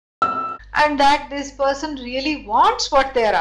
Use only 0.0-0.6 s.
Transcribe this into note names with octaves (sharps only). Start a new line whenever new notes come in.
E6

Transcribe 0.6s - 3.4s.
and that this person really wants what they are